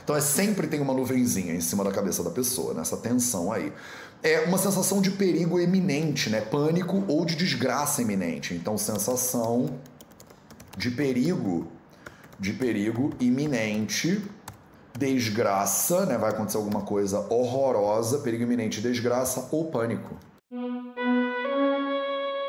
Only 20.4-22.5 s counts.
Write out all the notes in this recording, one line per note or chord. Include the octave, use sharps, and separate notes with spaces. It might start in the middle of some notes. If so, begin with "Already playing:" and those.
B3
B3 B4
C#4 C#5